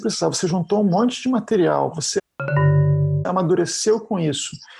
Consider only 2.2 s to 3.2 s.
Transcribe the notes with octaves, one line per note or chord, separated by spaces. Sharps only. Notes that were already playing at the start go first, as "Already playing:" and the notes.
C#3
D3
G2